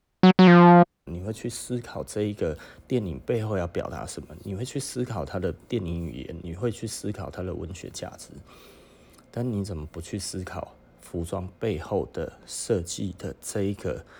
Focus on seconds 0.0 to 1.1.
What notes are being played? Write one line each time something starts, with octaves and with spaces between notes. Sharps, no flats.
F#3
F#3
F3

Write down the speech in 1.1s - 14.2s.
你会去思考这一个电影背后要表达什么？你会去思考他的电影语言？你会去思考他的文学价值？但你怎么不去思考服装背后的设计的这一个